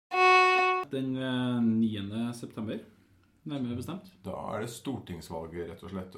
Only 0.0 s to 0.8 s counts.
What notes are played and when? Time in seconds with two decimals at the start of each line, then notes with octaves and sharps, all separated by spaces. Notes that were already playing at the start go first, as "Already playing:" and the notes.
0.14 F#4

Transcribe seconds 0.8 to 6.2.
Den eh, 9. september, nærmere bestemt. Da er det stortingsvalget, rett og slett.